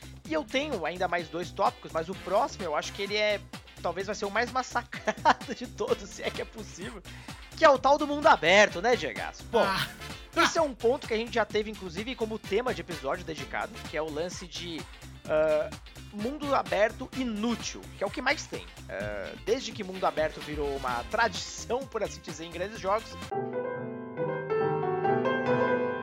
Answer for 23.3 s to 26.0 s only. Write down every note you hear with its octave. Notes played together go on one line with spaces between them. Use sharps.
B2 A3 G4
B4
C5
B2 A3
D#3 G3 B4
C5
A4
D#3 G3 G4
F#4
B2 A3 G4
C5
B2 A3 B4
C5
B4